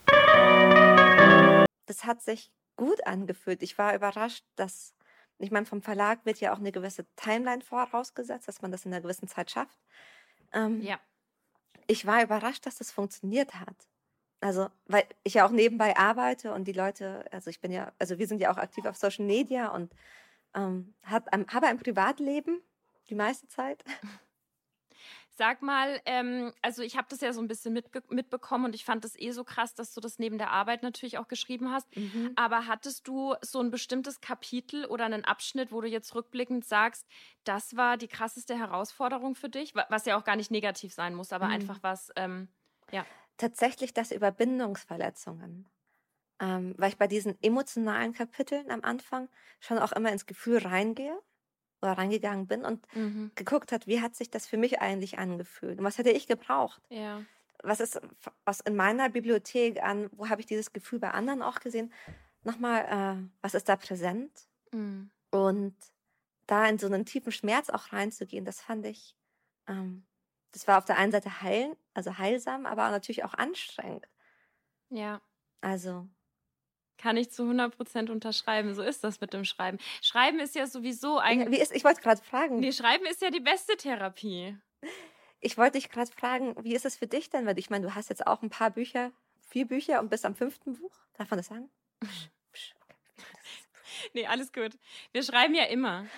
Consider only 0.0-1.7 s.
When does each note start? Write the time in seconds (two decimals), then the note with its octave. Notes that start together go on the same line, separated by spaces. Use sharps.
0.08 C#5
0.13 D5
0.28 D#5
0.34 F#3 B3 D5
0.71 D5
0.76 D#5
0.98 C#5
1.18 E3 G3 C4 D5
1.30 C#5
1.42 D5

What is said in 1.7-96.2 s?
das hat sich gut angefühlt. Ich war überrascht, dass, ich meine, vom Verlag wird ja auch eine gewisse Timeline vorausgesetzt, dass man das in einer gewissen Zeit schafft. Ähm, ja. Ich war überrascht, dass das funktioniert hat. Also, weil ich ja auch nebenbei arbeite und die Leute, also ich bin ja, also wir sind ja auch aktiv auf Social Media und ähm, hab, habe ein Privatleben die meiste Zeit. Sag mal, ähm, also ich habe das ja so ein bisschen mit, mitbekommen und ich fand das eh so krass, dass du das neben der Arbeit natürlich auch geschrieben hast. Mhm. Aber hattest du so ein bestimmtes Kapitel oder einen Abschnitt, wo du jetzt rückblickend sagst, das war die krasseste Herausforderung für dich, was ja auch gar nicht negativ sein muss, aber mhm. einfach was, ähm, ja tatsächlich das über Bindungsverletzungen. Ähm, weil ich bei diesen emotionalen Kapiteln am Anfang schon auch immer ins Gefühl reingehe oder reingegangen bin und mhm. geguckt hat, wie hat sich das für mich eigentlich angefühlt und was hätte ich gebraucht? Ja. Was ist aus in meiner Bibliothek an, wo habe ich dieses Gefühl bei anderen auch gesehen? Nochmal, äh, was ist da präsent? Mhm. Und da in so einen tiefen Schmerz auch reinzugehen, das fand ich ähm, das war auf der einen Seite heilen, also heilsam, aber natürlich auch anstrengend. Ja. Also. Kann ich zu 100 Prozent unterschreiben. So ist das mit dem Schreiben. Schreiben ist ja sowieso eigentlich. Wie ist, ich wollte gerade fragen. Nee, Schreiben ist ja die beste Therapie. Ich wollte dich gerade fragen, wie ist es für dich denn? Weil ich meine, du hast jetzt auch ein paar Bücher, vier Bücher und bist am fünften Buch. Darf man das sagen? nee, alles gut. Wir schreiben ja immer.